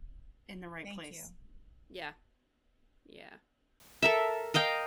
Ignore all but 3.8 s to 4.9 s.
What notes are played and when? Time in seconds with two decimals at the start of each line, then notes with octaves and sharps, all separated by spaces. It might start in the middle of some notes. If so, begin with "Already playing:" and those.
4.02 A4 A#4 E5
4.54 A#4 D#5 F5 G5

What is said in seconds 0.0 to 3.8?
in the right Thank place. you. Yeah. Yeah.